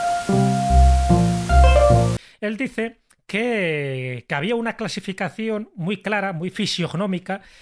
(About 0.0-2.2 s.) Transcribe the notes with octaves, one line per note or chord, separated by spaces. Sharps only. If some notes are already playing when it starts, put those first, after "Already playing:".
Already playing: F5
C3 G3
C2
A#2 F3
C2 F5
C5
D5
A#2 F3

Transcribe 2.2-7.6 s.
él dice que, que había una clasificación muy clara, muy fisiognómica